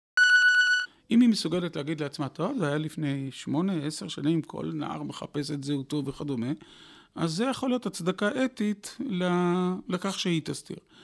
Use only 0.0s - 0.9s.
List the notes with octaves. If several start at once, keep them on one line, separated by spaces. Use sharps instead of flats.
F#6